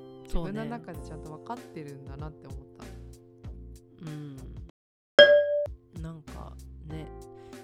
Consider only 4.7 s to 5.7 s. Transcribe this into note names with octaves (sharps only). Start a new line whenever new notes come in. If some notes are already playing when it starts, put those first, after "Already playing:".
D5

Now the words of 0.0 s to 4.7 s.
自分の中でちゃんと分かってるんだなって思った。うん。